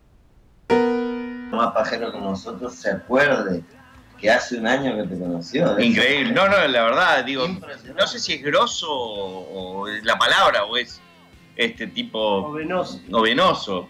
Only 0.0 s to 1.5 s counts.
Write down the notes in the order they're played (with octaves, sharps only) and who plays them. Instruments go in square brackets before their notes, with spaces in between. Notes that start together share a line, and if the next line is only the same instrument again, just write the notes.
[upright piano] B3 A#4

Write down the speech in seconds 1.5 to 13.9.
más pajero que nosotros se acuerde que hace un año que te conoció? Increíble. No, no, la verdad, digo, no sé si es grosso o, o es la palabra o es este O tipo venoso. novenoso.